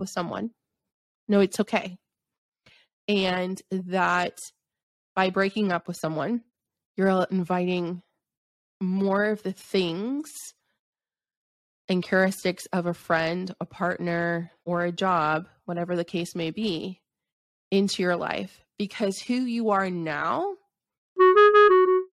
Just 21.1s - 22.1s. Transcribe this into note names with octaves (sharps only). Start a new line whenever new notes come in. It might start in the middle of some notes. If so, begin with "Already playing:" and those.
F#4
G#4
G#4
F#4
F#4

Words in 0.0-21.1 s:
with someone no it's okay. And that by breaking up with someone you're inviting more of the things and characteristics of a friend, a partner, or a job, whatever the case may be, into your life because who you are now